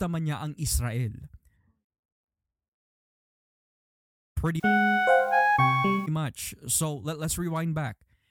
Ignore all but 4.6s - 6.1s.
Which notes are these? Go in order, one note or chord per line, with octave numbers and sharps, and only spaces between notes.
G#3 F#5
C5 F5 G5
G#5
C3 G5 C#6
G3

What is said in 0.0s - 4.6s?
naman niya ang Israel. Pretty